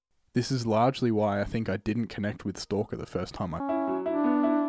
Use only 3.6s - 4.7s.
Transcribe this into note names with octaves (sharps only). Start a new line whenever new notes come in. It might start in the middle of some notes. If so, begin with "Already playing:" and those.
Already playing: C#4
E4
F#3
D4 E4
B3
E4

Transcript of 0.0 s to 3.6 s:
This is largely why I think I didn't connect with Stalker the first time I